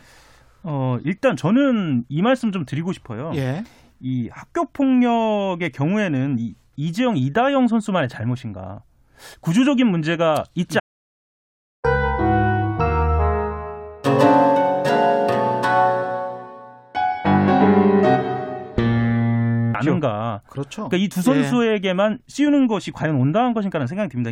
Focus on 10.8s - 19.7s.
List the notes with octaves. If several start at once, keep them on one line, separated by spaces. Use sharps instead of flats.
C#2 A#4 B4 G5
G#2 E4 F#4
D#2 A#3 A#4 E6
G#3
A#2 C#3 A#3 C4
F#3 A#3 D4 C5 B5
F#5
F#3 G#3 A#3 D4 B4 F5
B2 A3
F#4 A4 B4 C#5
F#5 G#5
G1 G2 F#5 G#5
C4 F#4 C#5
G2 G3 G#3
C3 F#4 A4 D#5
A#2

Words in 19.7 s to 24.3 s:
않은가. 그렇죠. 그러니까 이 두 선수에게만 씌우는 것이 과연 온당한 것인가라는 생각이 듭니다.